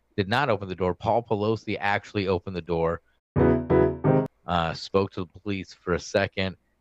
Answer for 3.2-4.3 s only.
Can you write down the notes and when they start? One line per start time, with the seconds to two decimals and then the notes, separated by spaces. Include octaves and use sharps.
3.36 E2 C#3 F#3 B3 E4
3.70 E2 C#3 F#3 B3 E4
4.04 C3 D#3 G#3 C4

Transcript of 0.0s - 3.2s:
did not open the door. Paul Pelosi actually opened the door,